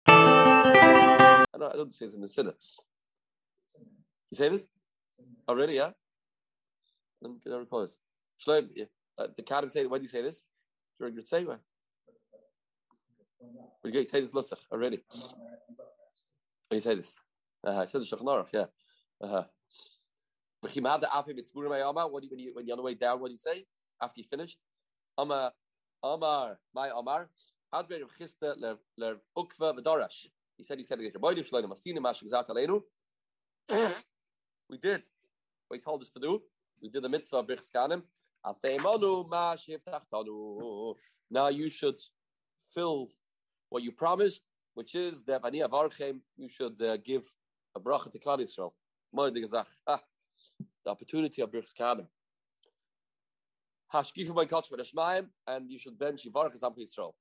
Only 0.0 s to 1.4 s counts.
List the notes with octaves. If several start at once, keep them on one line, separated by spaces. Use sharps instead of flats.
E3 A4 D5
C4
C4
C4
G4
C4 E4
G4
C4
C4 G4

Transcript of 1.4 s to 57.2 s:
I don't, I don't say this in the Sinner. You say this? Oh, really? Yeah? Me get a report. Shloim, uh, the Kahanim say, when do you say this? During your when? When you say this, Lusach, already. Oh, you say this. Uh-huh. It says the Shachanarach, yeah. Uh-huh. When, you, when you're on the way down, what do you say after you finished? Amar, Amar, my Amar, Adver Chista ler Ukva V'Dorash. He said, he said, Rabbi Shloim Masina Mashik Aleinu. We did what told us to do. We did the mitzvah of Birchs Kanim. I'll say, Manu Mashiv Tachtanu. Now you should fill what you promised, which is that Ani Avarchem, you should uh, give a bracha to Klal Yisrael. Ah, the opportunity of Birchs Kanim. Hashkifu by Kach Shmaim, and you should bench Yivarach Azam Yisrael.